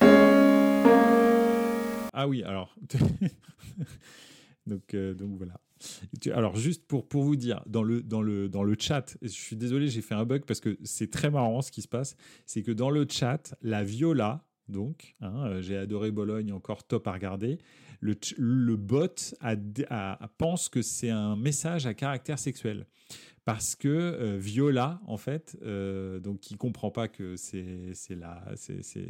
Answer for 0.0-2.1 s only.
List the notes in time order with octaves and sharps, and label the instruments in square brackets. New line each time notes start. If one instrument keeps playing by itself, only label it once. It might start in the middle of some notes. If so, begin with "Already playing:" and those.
[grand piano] G#3 C#4
[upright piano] A#3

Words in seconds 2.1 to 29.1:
Ah oui, alors. Donc, euh, donc voilà. Alors juste pour, pour vous dire, dans le, dans, le, dans le chat, je suis désolé, j'ai fait un bug parce que c'est très marrant ce qui se passe, c'est que dans le chat, la Viola, donc, hein, euh, j'ai adoré Bologne, encore top à regarder. Le, le bot a, pense que c'est un message à caractère sexuel parce que euh, Viola, en fait, euh, donc qui comprend pas que c'est la